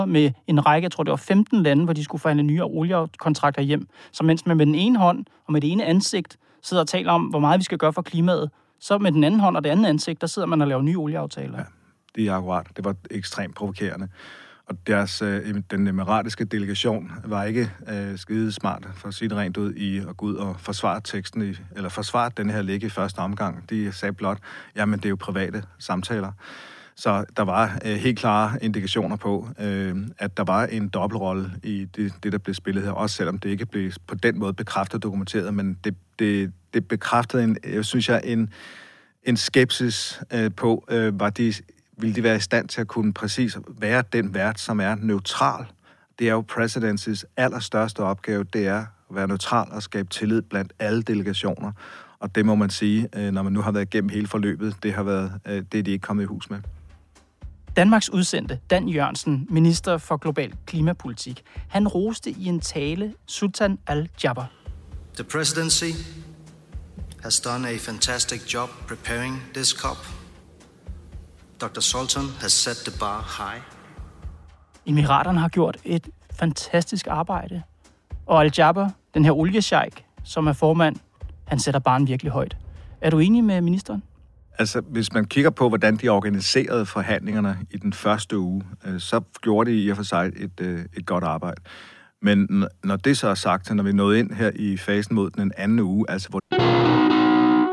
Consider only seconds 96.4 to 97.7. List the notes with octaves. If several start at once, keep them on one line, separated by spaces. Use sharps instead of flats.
F#4
B2 A#3 C#4 F4 G#4
D#4 F#4
D#4 F#4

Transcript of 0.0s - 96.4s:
med en række, jeg tror det var 15 lande, hvor de skulle forhandle nye oliekontrakter hjem. Så mens man med den ene hånd og med det ene ansigt sidder og taler om, hvor meget vi skal gøre for klimaet, så med den anden hånd og det andet ansigt, der sidder man og laver nye olieaftaler. Ja. Det er akkurat. Det var ekstremt provokerende. Og deres, øh, den emiratiske delegation var ikke øh, skide smart, for at sige det rent ud, i at gå ud og forsvare teksten, i, eller forsvare den her ligge i første omgang. De sagde blot, jamen det er jo private samtaler. Så der var øh, helt klare indikationer på, øh, at der var en dobbeltrolle i det, det, der blev spillet her, også selvom det ikke blev på den måde bekræftet og dokumenteret, men det, det, det bekræftede, en, jeg synes jeg, en, en skepsis øh, på, øh, var de, ville de være i stand til at kunne præcis være den vært, som er neutral. Det er jo presidencies allerstørste opgave, det er at være neutral og skabe tillid blandt alle delegationer. Og det må man sige, øh, når man nu har været igennem hele forløbet, det har været øh, det, er de ikke kommet i hus med. Danmarks udsendte, Dan Jørgensen, minister for global klimapolitik, han roste i en tale Sultan al-Jaber. The presidency has done a fantastic job preparing this COP. Dr. Sultan has set the bar high. Emiraterne har gjort et fantastisk arbejde. Og Al-Jaber, den her oliesjejk, som er formand, han sætter barn virkelig højt. Er du enig med ministeren? Altså, hvis man kigger på, hvordan de organiserede forhandlingerne i den første uge, øh, så gjorde de i og for sig et, øh, et godt arbejde. Men når det så er sagt, når vi nåede ind her i fasen mod den anden uge, altså hvor